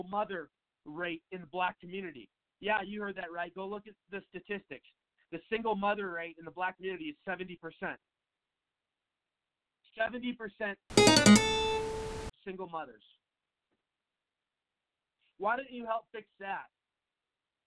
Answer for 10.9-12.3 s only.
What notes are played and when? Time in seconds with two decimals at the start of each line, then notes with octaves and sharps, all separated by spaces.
10.97 G#4
11.07 D#4
11.16 D4
11.26 G#3
11.35 A4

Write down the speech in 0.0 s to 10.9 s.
mother rate in the black community? Yeah, you heard that right. Go look at the statistics. The single mother rate in the black community is 70%. 70%